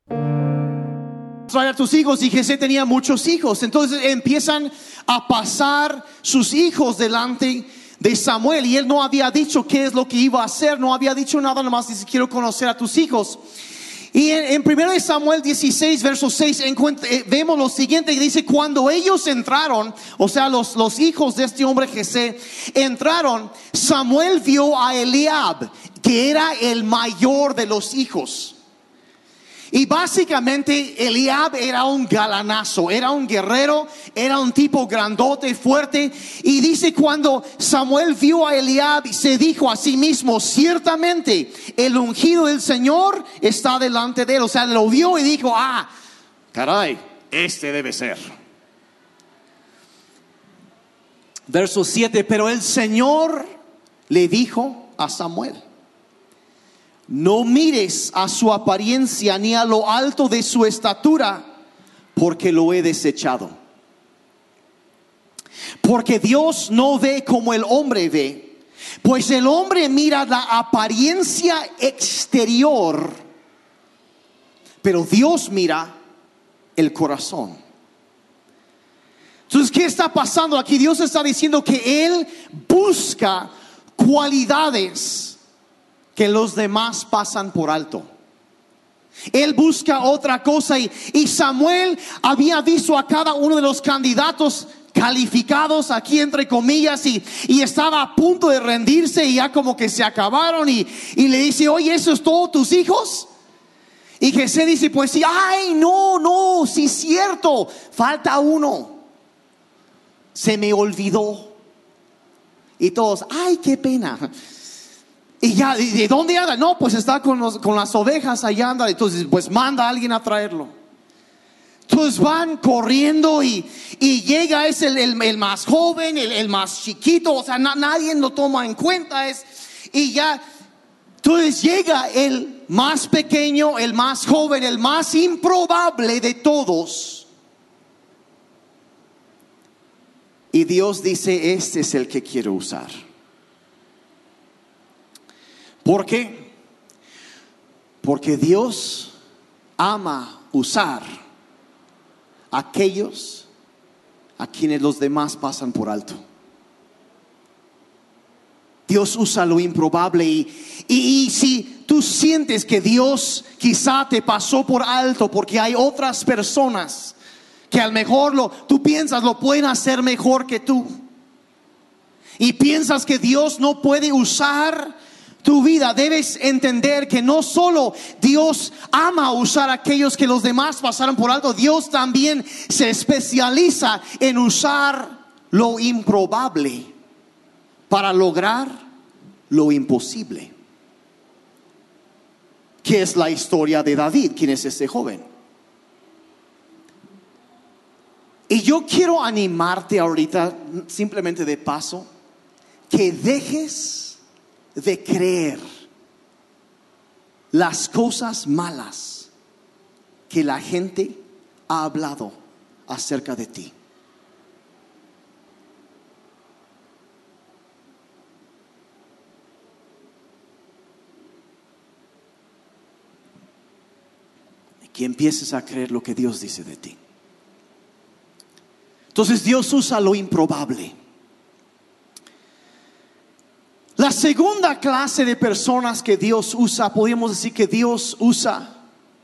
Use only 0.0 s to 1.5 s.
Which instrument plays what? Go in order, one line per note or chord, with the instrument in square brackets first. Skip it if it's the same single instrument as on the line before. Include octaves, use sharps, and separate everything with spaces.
[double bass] D3 [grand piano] A#3
[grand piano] C4